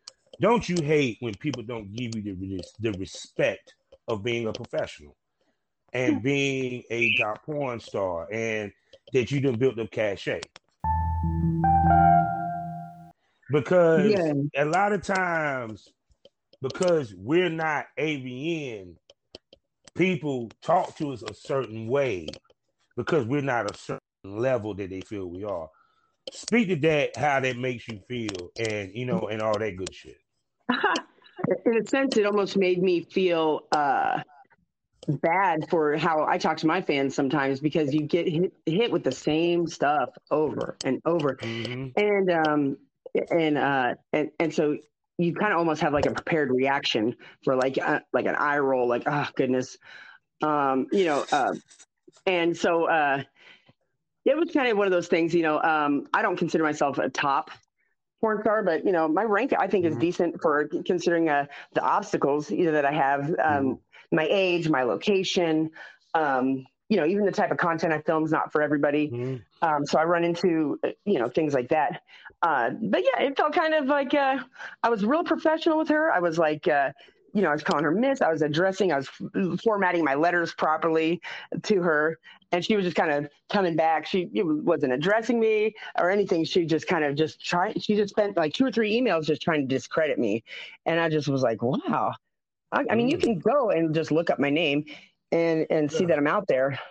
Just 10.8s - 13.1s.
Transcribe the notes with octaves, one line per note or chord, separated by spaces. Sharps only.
E2 A5
E2
E3
E3
E2 G5
E3 G5
F5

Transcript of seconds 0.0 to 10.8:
Don't you hate when people don't give you the, the respect of being a professional and being a top porn star and that you done built up cachet?